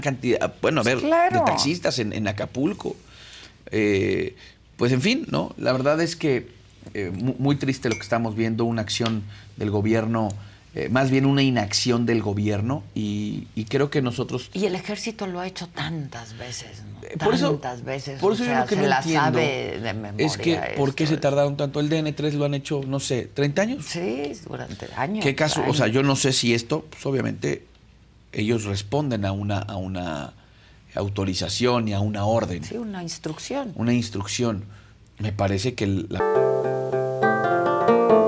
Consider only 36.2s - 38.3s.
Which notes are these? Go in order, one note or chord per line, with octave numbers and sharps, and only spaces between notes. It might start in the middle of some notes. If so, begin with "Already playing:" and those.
Already playing: G3 F4 G4 A4
C3
C3
C3
A2 G4
F4
F3
D4
F3
A#3
A2 A3